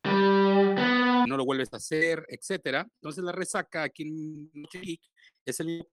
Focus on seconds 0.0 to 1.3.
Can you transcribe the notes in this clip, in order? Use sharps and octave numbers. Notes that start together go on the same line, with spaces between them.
G3
B3